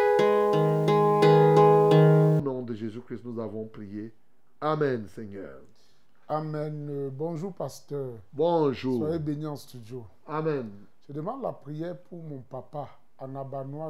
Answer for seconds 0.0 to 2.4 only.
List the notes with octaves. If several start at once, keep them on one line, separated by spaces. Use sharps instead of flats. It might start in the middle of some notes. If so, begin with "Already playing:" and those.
Already playing: G#4 B4
G#3
D#3
G#3
D#3 G#4 B4
G#3
D#3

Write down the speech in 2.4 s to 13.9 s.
nom de Jésus-Christ, nous avons prié. Amen, Seigneur. Amen. Euh, Bonjour, pasteur. Bonjour. Soyez bénis en studio. Amen. Je demande la prière pour mon papa, Anabanois